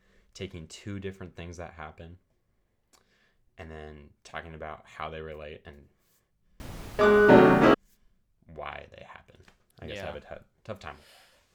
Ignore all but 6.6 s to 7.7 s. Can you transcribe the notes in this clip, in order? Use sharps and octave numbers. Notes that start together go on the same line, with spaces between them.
G#3 D6 F#6
C3 D#3 F#3 A3 C#4 D4
A#3 C#4 D#4 E4 G#4 C5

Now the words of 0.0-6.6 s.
taking two different things that happen and then talking about how they relate and